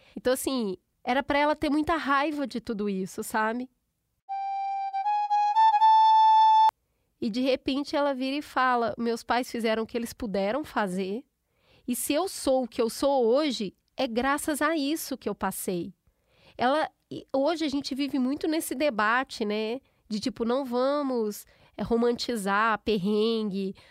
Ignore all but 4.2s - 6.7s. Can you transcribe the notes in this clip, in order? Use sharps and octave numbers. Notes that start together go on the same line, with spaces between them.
G5
G5
G#5
G#5
A5
G#5
A5